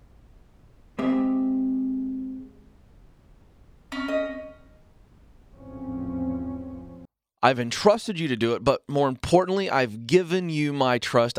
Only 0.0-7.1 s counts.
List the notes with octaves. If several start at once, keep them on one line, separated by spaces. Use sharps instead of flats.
G#3 C4 G4 E5
C#4
D#5
G#1 E2 A2 F3 C4 C#4